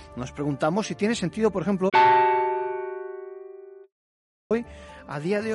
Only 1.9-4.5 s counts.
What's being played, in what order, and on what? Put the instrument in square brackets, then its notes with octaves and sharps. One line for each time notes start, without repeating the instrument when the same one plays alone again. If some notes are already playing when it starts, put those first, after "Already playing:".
[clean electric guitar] F#4 G4 D#5 A5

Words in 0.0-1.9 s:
Nos preguntamos si tiene sentido, por ejemplo,